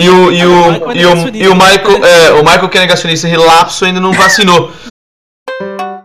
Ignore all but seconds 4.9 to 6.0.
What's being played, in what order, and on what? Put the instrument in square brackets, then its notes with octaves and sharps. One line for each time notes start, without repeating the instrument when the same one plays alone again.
[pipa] C5
[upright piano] G3
[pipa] F#4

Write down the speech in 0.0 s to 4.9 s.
E o, e o o, Michael é e o, negacionista. e o Michael, é, o Michael que é negacionista relapso ainda não vacinou.